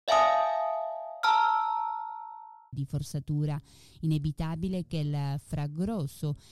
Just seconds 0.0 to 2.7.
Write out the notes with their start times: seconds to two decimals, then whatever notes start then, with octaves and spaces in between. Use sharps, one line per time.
0.08 D5 E5 F5 G#5 A5 D#6
1.23 A5 A#5 E6 F6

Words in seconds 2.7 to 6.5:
di forzatura. Inevitabile che il fragrosso